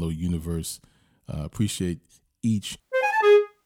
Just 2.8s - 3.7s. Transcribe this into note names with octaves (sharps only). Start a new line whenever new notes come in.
C5
G#5
A5
G#4